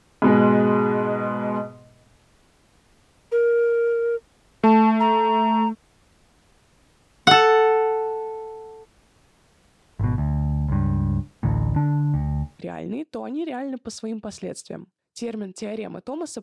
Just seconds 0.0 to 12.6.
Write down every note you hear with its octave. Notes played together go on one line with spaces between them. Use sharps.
G#2 B2 G#3
A#4
A3 A5
A#5
A4 F#5
G#1 B2
D2
C#2 G2
A1 D2 A2
D3 D4
D2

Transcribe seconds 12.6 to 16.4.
реальные, то они реальны по своим последствиям. Термин теоремы Томаса